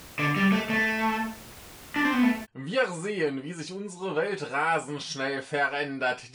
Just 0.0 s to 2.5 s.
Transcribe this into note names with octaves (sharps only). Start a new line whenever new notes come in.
D3
G3
A3
A3
D4
C4
B3
A3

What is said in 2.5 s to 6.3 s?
Wir sehen, wie sich unsere Welt rasend schnell verändert.